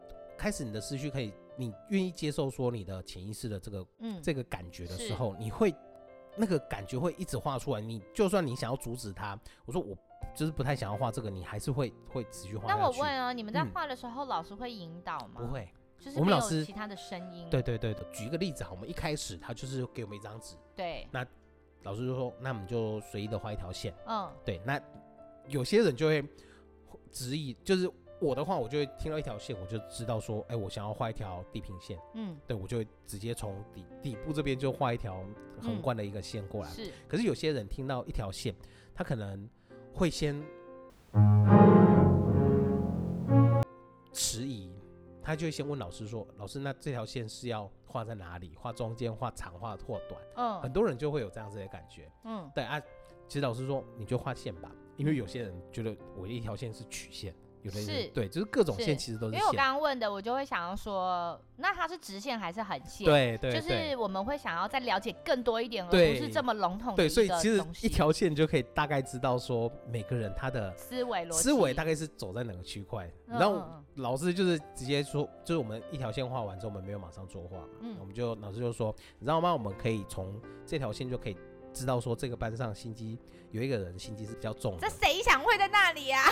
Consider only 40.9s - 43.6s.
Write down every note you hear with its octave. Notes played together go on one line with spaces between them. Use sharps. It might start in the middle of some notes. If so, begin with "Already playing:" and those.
G#2
A#2 D3 E3 F3 G3 G#3
F#1
F1 G2 C#3
F1
A#2 C#4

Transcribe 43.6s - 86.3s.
迟疑，他就会先问老师说：“老师，那这条线是要画在哪里？画中间、画长、画或短？”嗯，很多人就会有这样子的感觉。嗯，对啊，其实老师说你就画线吧，因为有些人觉得我一条线是曲线。是，对，就是各种线其实都是线。因为我刚刚问的，我就会想要说，那它是直线还是横线？对对，就是我们会想要再了解更多一点，而不是这么笼统的。对，所以其实一条线就可以大概知道说每个人他的思维逻辑，思维大概是走在哪个区块。然后老师就是直接说，就是我们一条线画完之后，我们没有马上作画嘛，嗯，我们就老师就说，你知道吗？我们可以从这条线就可以。知道说这个班上心机有一个人心机是比较重的，这谁想会在那里啊？